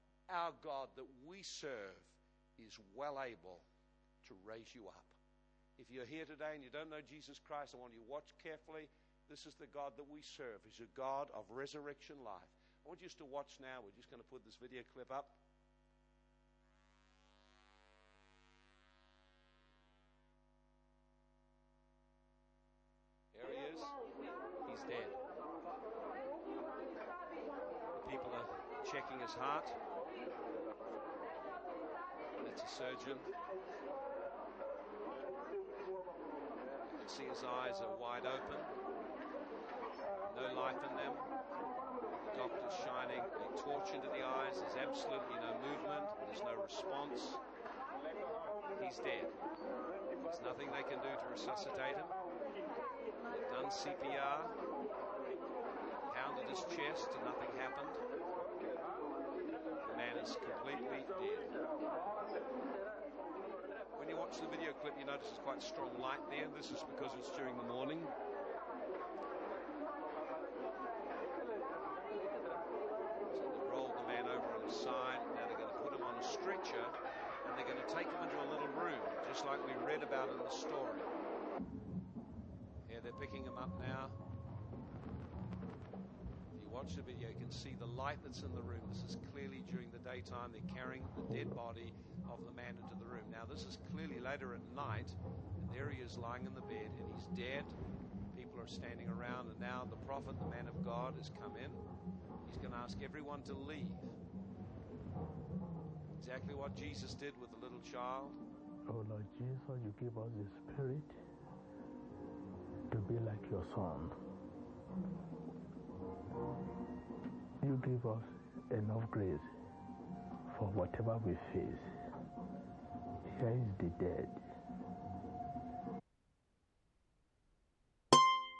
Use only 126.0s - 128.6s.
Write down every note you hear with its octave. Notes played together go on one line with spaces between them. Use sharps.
C6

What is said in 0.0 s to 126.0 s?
our God that we serve, is well able to raise you up. If you're here today and you don't know Jesus Christ, I want you to watch carefully. This is the God that we serve. He's a God of resurrection life. I want you just to watch now. We're just going to put this video clip up. There he is. The people are checking his heart. That's a surgeon. You can see his eyes are wide open. No life in them. The doctor's shining a torch into the eyes. There's absolutely no movement. There's no response. He's dead. There's nothing they can do to resuscitate him. CPR, pounded his chest, and nothing happened. The man is completely dead. When you watch the video clip, you notice there's quite strong light there. This is because it's during the morning. So they rolled the man over on his side. Now they're going to put him on a stretcher and they're going to take him into a little room, just like we read about in the story. Yeah, they're picking him up now. If you watch the video, you can see the light that's in the room. This is clearly during the daytime. They're carrying the dead body of the man into the room. Now, this is clearly later at night, and there he is lying in the bed, and he's dead. People are standing around, and now the prophet, the man of God, has come in. He's going to ask everyone to leave. Exactly what Jesus did with the little child. Oh Lord Jesus, you give us the spirit to be like your son. You give us enough grace for whatever we face. Here is the dead.